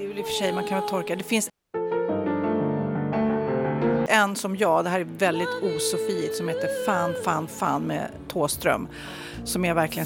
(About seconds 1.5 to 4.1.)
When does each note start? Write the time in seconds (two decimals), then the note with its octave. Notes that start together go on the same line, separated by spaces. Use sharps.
1.74 F3 A4
1.91 F3 A#4
2.08 G2 D#4
2.25 F3 D4
2.43 F3 A3
2.60 D3
2.77 G2
2.95 D3
3.12 D2 A3
3.29 D2
3.47 C3
3.64 D2
3.82 F3 A#3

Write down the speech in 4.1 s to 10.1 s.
en som jag, det här är väldigt osofiigt, som heter Fan, fan, fan med Tåström. Som är verkligen